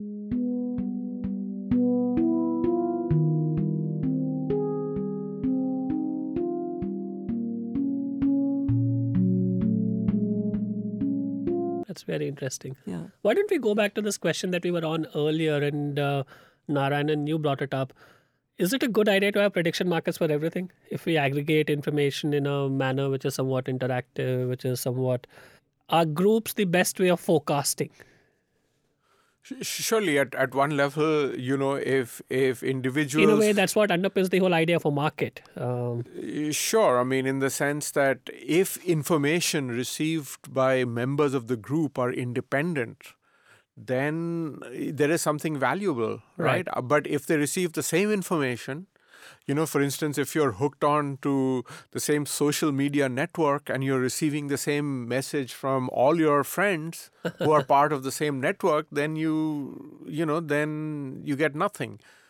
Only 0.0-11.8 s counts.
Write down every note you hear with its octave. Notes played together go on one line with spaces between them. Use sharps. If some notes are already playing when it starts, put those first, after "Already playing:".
Already playing: G#3
B3
G3
G3
B3
E4
F4
D#3
G3
C4
G#4
G3
C4
D#4
F4
G3
A#3
C#4
C#4
A#2
F#3
A3
G#3
G#3
C#4
F4